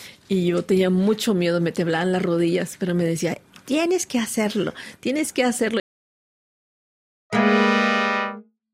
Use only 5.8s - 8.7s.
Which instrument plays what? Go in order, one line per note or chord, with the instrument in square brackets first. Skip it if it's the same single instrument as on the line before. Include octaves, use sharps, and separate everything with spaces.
[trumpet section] G3 B4 D#5 [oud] G#3 A#3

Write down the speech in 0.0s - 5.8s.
y yo tenía mucho miedo, me temblaban las rodillas, pero me decía, tienes que hacerlo, tienes que hacerlo.